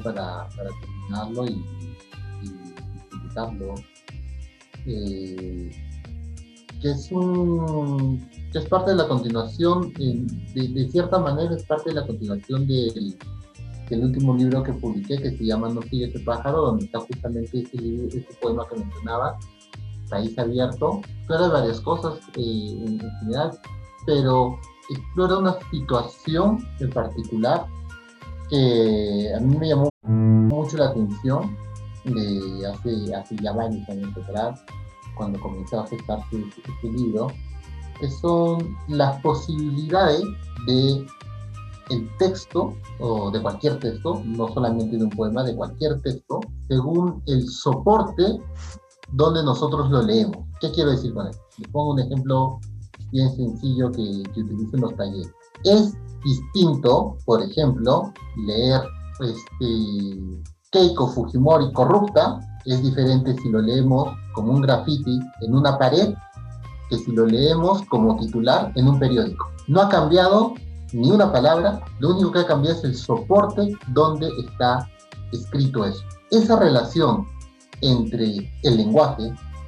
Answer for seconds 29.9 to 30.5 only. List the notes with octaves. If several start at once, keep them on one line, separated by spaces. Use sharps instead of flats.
A2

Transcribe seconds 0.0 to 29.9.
para, terminarlo y, publicarlo. Eh, que es un es parte de la continuación, de, cierta manera es parte de la continuación del, último libro que publiqué que se llama No sigue ese pájaro, donde está justamente ese, ese poema que mencionaba, País Abierto, de varias cosas eh, en general, pero explora una situación en particular que a mí me llamó